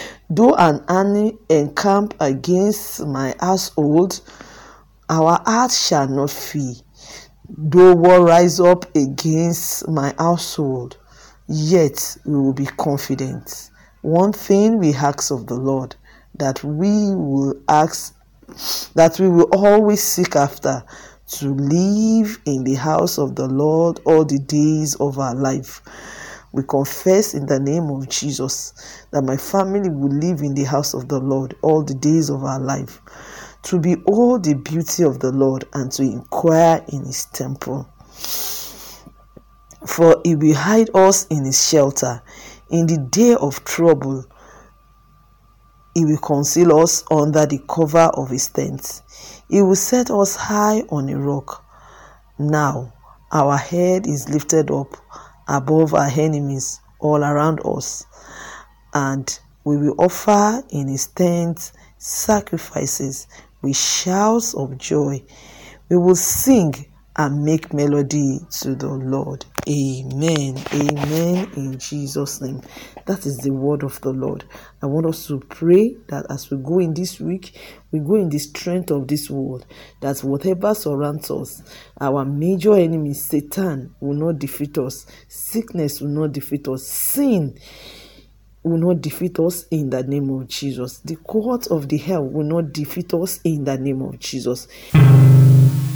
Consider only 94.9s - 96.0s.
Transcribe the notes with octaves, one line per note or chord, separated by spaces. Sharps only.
C3 D#3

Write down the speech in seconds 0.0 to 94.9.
Though an army encamp against my household, our heart shall not fear. Though war rise up against my household, yet we will be confident. One thing we ask of the Lord that we will ask that we will always seek after to live in the house of the Lord all the days of our life. We confess in the name of Jesus that my family will live in the house of the Lord all the days of our life to behold the beauty of the Lord and to inquire in his temple. For he will hide us in his shelter. In the day of trouble, he will conceal us under the cover of his tent. He will set us high on a rock. Now our head is lifted up above our enemies all around us, and we will offer in his tent sacrifices with shouts of joy. We will sing and make melody to the Lord. Amen. Amen. In Jesus' name. That is the word of the Lord. I want us to pray that as we go in this week, we go in the strength of this world, that whatever surrounds us, our major enemy, Satan, will not defeat us, sickness will not defeat us, sin will not defeat us in the name of Jesus. The court of the hell will not defeat us in the name of Jesus